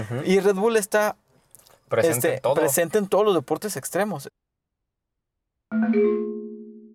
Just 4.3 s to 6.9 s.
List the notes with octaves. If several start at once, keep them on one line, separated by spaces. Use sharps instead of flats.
A3
A#3
G#4
F4